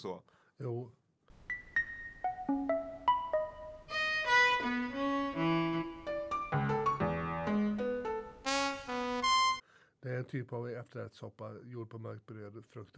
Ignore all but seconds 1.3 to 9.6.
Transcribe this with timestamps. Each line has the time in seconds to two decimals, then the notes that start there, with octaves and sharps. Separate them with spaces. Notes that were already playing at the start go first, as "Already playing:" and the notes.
1.50 B6
1.76 A#6
2.24 F#5
2.49 C#4
2.69 E5
3.08 B5
3.33 D#5
3.90 D#5
4.28 B4
4.64 B3
4.93 C#4
5.36 E3
6.07 D5
6.31 D6
6.52 C#2
6.69 A4
6.86 C#6
7.00 E2
7.47 G#3
7.78 B3
8.05 A4
8.46 C#4
8.88 B3
9.23 C6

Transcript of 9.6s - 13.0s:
Det är en typ av efterrättssoppa gjord på mörkt bröd, frukt